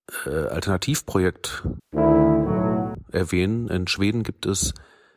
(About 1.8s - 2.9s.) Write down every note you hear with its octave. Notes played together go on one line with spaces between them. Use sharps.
D2 D#3 E4
B1 A2 F#3 F#4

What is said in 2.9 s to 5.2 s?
erwähnen. In Schweden gibt es